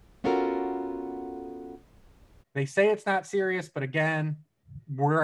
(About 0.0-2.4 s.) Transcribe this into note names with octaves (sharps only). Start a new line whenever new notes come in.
B3 C#4 F4 F#4 A4 A#4